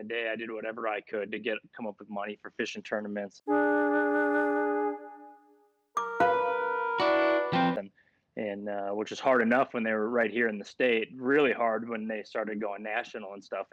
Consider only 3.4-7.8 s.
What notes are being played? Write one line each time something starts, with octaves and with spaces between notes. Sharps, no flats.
D4 G#4
A#4 D6
B4 F5
D4 E4 F#4
F3 C4 G5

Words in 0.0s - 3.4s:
day, I did whatever I could to get come up with money for fishing tournaments